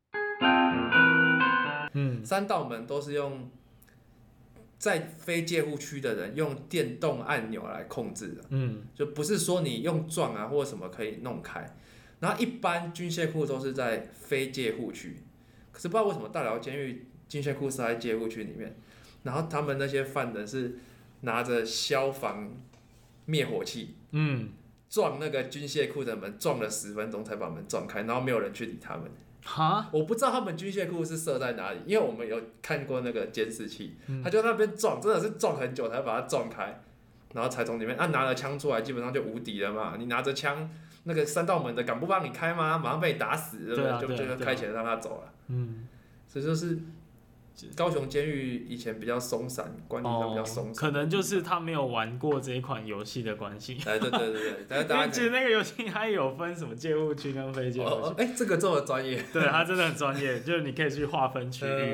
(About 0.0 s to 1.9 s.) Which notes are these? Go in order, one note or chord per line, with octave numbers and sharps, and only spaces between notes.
G#4
C4 F4 A4 D#5 G5
F2 A#2
E3 C4 A#4 B4
B3 C5
D3